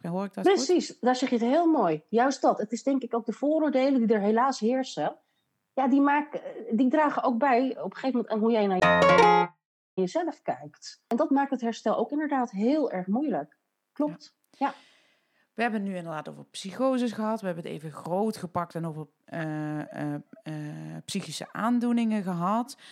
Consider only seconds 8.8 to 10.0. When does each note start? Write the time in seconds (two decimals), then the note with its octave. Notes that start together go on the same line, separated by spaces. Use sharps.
8.82 F2 D#5
9.02 C#5
9.09 F3
9.18 A#4
9.22 G#4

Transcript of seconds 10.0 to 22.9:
jezelf kijkt. En dat maakt het herstel ook inderdaad heel erg moeilijk. Klopt, ja. ja. We hebben het nu inderdaad over psychoses gehad. We hebben het even groot gepakt en over uh, uh, uh, psychische aandoeningen gehad.